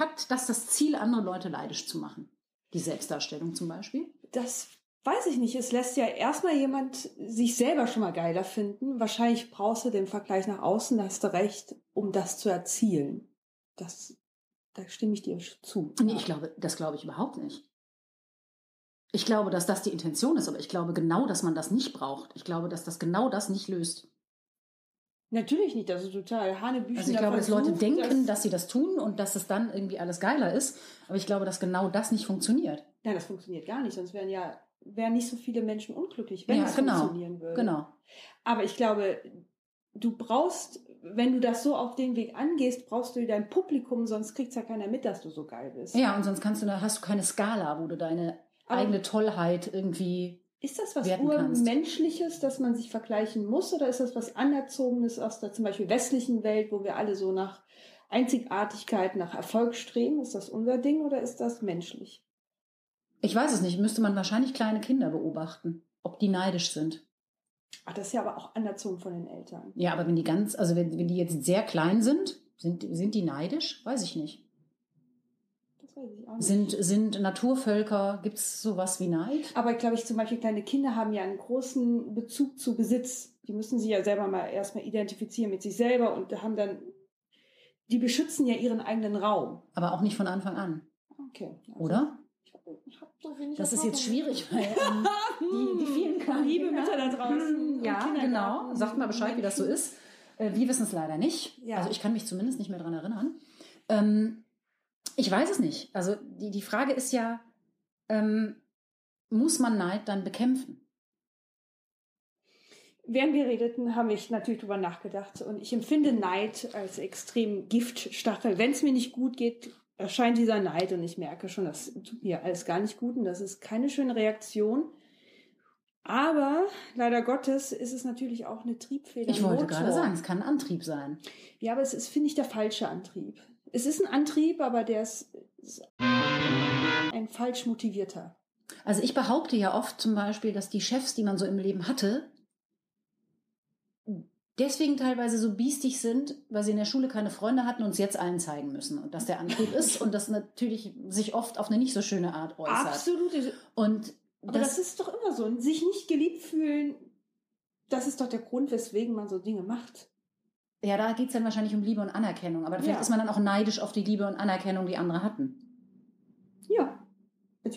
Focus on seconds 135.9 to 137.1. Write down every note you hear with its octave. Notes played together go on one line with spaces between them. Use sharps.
B2 C5
D3
D3 B4
B2
C3
D3
C3
D#3 B4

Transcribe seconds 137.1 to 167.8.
ein falsch motivierter. Also ich behaupte ja oft zum Beispiel, dass die Chefs, die man so im Leben hatte, deswegen teilweise so biestig sind, weil sie in der Schule keine Freunde hatten und es jetzt allen zeigen müssen. Und dass der Antrieb ist und das natürlich sich oft auf eine nicht so schöne Art äußert. Absolut. Und Aber das, ist doch immer so. Sich nicht geliebt fühlen, das ist doch der Grund, weswegen man so Dinge macht. Ja, da geht's dann wahrscheinlich um Liebe und Anerkennung. Aber vielleicht Ja. ist man dann auch neidisch auf die Liebe und Anerkennung, die andere hatten. Ja. Also